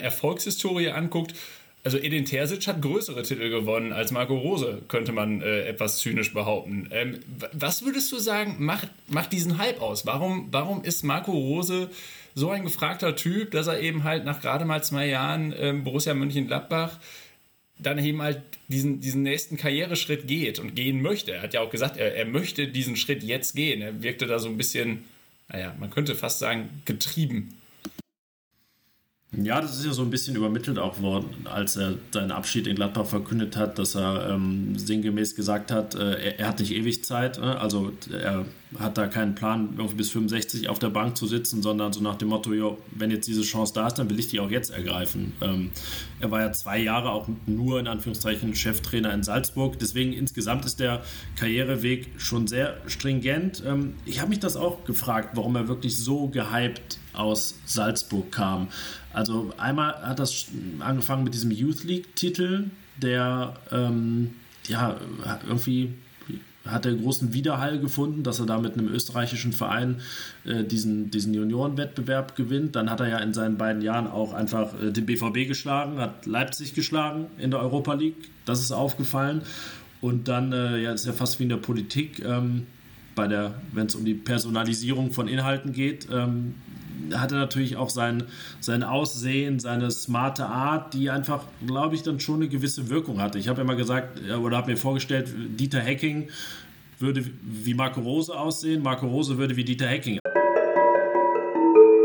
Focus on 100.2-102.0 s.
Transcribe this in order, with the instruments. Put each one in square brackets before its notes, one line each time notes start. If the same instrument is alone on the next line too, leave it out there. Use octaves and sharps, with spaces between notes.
[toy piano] C#5
F4 D5
A#4 D#5
F4 D5
C#5
F4
A#4
E4
A4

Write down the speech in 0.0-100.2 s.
Erfolgshistorie anguckt, also Edin Terzic hat größere Titel gewonnen als Marco Rose, könnte man äh, etwas zynisch behaupten. Ähm, was würdest du sagen, macht, macht diesen Hype aus? Warum, warum ist Marco Rose so ein gefragter Typ, dass er eben halt nach gerade mal zwei Jahren ähm, Borussia Mönchengladbach dann eben halt diesen, diesen nächsten Karriereschritt geht und gehen möchte. Er hat ja auch gesagt, er, er möchte diesen Schritt jetzt gehen. Er wirkte da so ein bisschen, naja, man könnte fast sagen, getrieben. Ja, das ist ja so ein bisschen übermittelt auch worden, als er seinen Abschied in Gladbach verkündet hat, dass er ähm, sinngemäß gesagt hat, äh, er, er, hat nicht ewig Zeit, äh, also er hat da keinen Plan, irgendwie bis 65 auf der Bank zu sitzen, sondern so nach dem Motto, jo, wenn jetzt diese Chance da ist, dann will ich die auch jetzt ergreifen. Ähm, er war ja zwei Jahre auch nur in Anführungszeichen Cheftrainer in Salzburg, deswegen insgesamt ist der Karriereweg schon sehr stringent. Ähm, ich habe mich das auch gefragt, warum er wirklich so gehypt aus Salzburg kam. Also einmal hat das angefangen mit diesem Youth League-Titel, der ähm, ja irgendwie hat er großen Widerhall gefunden, dass er da mit einem österreichischen Verein äh, diesen, diesen Juniorenwettbewerb gewinnt. Dann hat er ja in seinen beiden Jahren auch einfach äh, den BVB geschlagen, hat Leipzig geschlagen in der Europa League. Das ist aufgefallen. Und dann, äh, ja, ist ja fast wie in der Politik, ähm, wenn es um die Personalisierung von Inhalten geht, ähm, hat er natürlich auch sein, sein Aussehen, seine smarte Art, die einfach, glaube ich, dann schon eine gewisse Wirkung hatte. Ich habe immer gesagt, oder habe mir vorgestellt, Dieter Hecking würde wie Marco Rose aussehen, Marco Rose würde wie Dieter Hecking